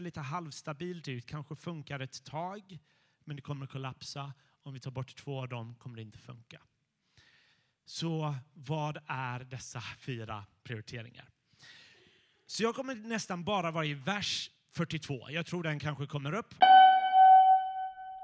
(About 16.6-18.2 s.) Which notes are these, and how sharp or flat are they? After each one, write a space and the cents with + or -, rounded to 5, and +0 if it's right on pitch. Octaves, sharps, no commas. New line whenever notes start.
F#5 +40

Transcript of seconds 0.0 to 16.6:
lite halvstabilt ut, kanske funkar ett tag, men det kommer att kollapsa. Om vi tar bort två av dem kommer det inte funka. Så vad är dessa fyra prioriteringar? Så jag kommer nästan bara vara i vers 42. Jag tror den kanske kommer upp.